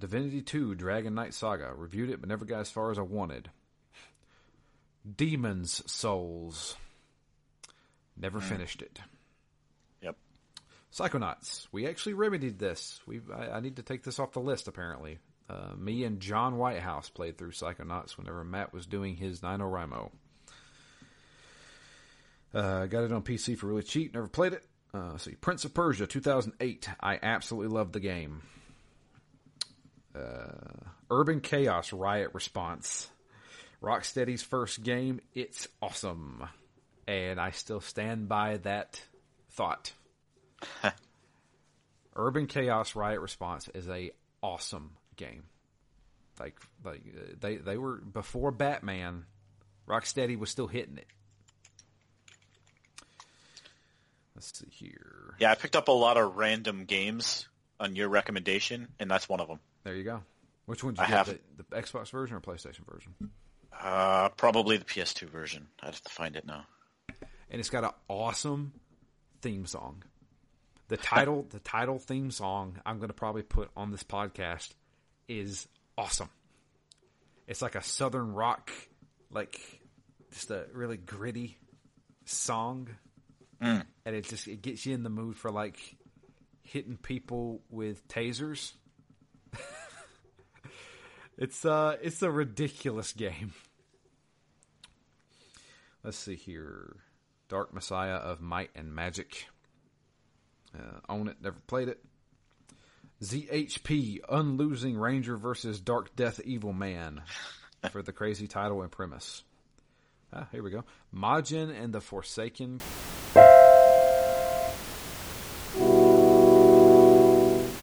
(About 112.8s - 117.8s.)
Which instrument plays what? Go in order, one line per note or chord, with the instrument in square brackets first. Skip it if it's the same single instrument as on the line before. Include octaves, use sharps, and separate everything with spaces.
[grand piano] C5 E5 F5
[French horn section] B2 G3 E4 F#4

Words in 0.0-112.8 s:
Divinity 2 Dragon Knight Saga. Reviewed it but never got as far as I wanted. Demon's Souls. Never finished it. Yep. Psychonauts. We actually remedied this. We I, I need to take this off the list. Apparently, uh, me and John Whitehouse played through Psychonauts whenever Matt was doing his NaNoWriMo. Uh, got it on PC for really cheap. Never played it. Uh, see, Prince of Persia 2008. I absolutely love the game. Uh, Urban Chaos Riot Response. Rocksteady's first game. It's awesome. And I still stand by that thought. Urban Chaos Riot Response is a awesome game. Like like uh, they they were before Batman. Rocksteady was still hitting it. Let's see here. Yeah, I picked up a lot of random games on your recommendation, and that's one of them. There you go. Which one did you I get? have- The, the Xbox version or PlayStation version? Uh, probably the PS2 version. I'd have to find it now. and it's got an awesome theme song. The title, the title theme song, I'm going to probably put on this podcast is awesome. It's like a southern rock, like just a really gritty song, and it just it gets you in the mood for like hitting people with tasers. it's uh, it's a ridiculous game. Let's see here. Dark Messiah of Might and Magic. Uh, own it, never played it. ZHP, Unlosing Ranger versus Dark Death Evil Man for the crazy title and premise. Ah, here we go. Majin and the Forsaken